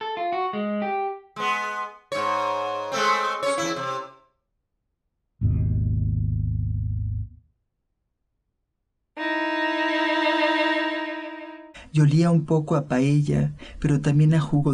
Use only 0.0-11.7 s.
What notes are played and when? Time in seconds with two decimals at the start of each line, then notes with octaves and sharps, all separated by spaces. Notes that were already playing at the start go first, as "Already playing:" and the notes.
0.01 A4
0.17 F4
0.32 F#4
0.53 G#3
0.82 G4
1.36 G#3 B3
2.12 G#2 C#5
2.92 G#3 A3 C4
3.43 C#4 C#5
3.58 E2 B2 E4
3.76 C3
5.41 G#1 D#2 B2
9.16 D#4 E4